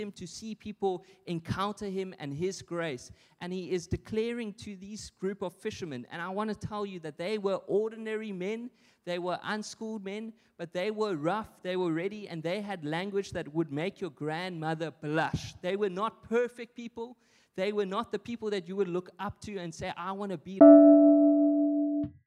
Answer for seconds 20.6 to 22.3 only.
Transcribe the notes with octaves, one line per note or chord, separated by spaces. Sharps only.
D4 E5